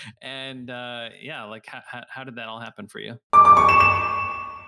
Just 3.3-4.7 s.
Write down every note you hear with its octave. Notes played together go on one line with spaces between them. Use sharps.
D6
D6
C#6
E7
E7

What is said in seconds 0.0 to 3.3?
and uh, yeah, like how, how did that all happen for you?